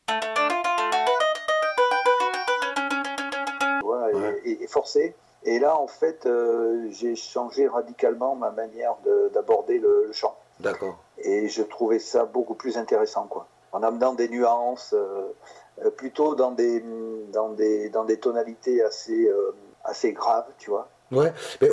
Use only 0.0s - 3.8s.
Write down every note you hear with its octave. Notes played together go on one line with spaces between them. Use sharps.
A3
A3
D4
F4
F4
A3
F#4
B4
D#5
D#5
D#5
G5
B4
G5
B4
F#4
G5
B4
C#4
C#4
C#4
C#4
C#4
C#4
C#4
C#4